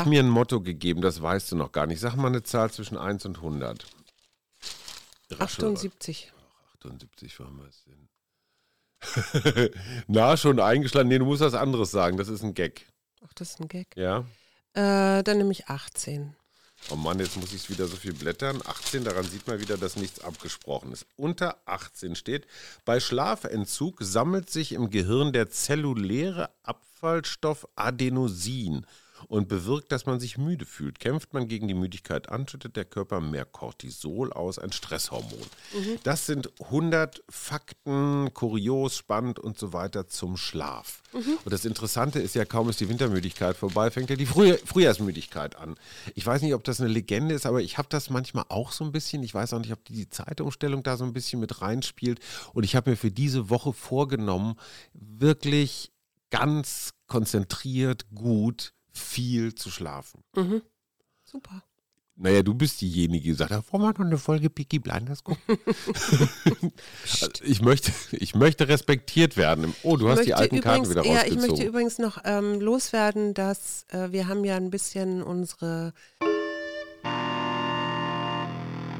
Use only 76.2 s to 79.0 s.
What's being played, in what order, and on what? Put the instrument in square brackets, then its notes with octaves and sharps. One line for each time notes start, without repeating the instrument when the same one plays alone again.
[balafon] E4 G#4 [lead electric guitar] D5
[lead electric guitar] E2 B2 [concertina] D4 F4 A#5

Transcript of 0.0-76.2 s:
ich mir ein Motto gegeben, das weißt du noch gar nicht. Sag mal eine Zahl zwischen 1 und 100. Raschel, 78. 78, wo haben wir es denn? Na, schon eingeschlagen. Nee, du musst was anderes sagen. Das ist ein Gag. Ach, das ist ein Gag. Ja? Äh, dann nehme ich 18. Oh Mann, jetzt muss ich wieder so viel blättern. 18, daran sieht man wieder, dass nichts abgesprochen ist. Unter 18 steht, bei Schlafentzug sammelt sich im Gehirn der zelluläre Abfallstoff Adenosin und bewirkt, dass man sich müde fühlt. Kämpft man gegen die Müdigkeit an, schüttet der Körper mehr Cortisol aus, ein Stresshormon. Das sind 100 Fakten, kurios, spannend und so weiter zum Schlaf. Und das Interessante ist ja, kaum ist die Wintermüdigkeit vorbei, fängt ja die Früh Frühjahrsmüdigkeit an. Ich weiß nicht, ob das eine Legende ist, aber ich habe das manchmal auch so ein bisschen. Ich weiß auch nicht, ob die Zeitumstellung da so ein bisschen mit reinspielt. Und ich habe mir für diese Woche vorgenommen, wirklich ganz konzentriert, gut, viel zu schlafen. Super. Naja, du bist diejenige, die sagt, wollen wir noch eine Folge Peaky Blinders gucken? Also ich, möchte, ich möchte respektiert werden. Oh, du hast die alten Karten übrigens, wieder ja, ich möchte rausgezogen. übrigens noch ähm, loswerden, dass äh, wir haben ja ein bisschen unsere